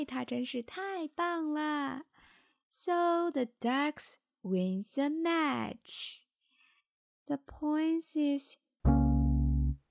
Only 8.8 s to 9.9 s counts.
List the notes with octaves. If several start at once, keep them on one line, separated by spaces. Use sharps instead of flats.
C2 C#3 A#3 C#4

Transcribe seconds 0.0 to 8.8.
他真是太棒了。” So the ducks win the match. The points is